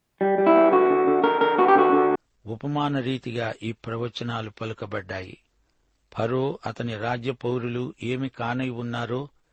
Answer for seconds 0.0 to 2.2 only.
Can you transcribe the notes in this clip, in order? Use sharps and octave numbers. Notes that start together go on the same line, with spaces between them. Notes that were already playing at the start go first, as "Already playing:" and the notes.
G3
G3
E4
B3
D3 F#4
D3
D3
D3 A#4
D3 A#4
B3 F#4
G4
D3 F#4
D3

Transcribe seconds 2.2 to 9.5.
ఉపమాన రీతిగా ఈ ప్రవచనాలు పలుకబడ్డాయి. ఫరో అతని రాజ్య పౌరులు ఏమి కానై ఉన్నారో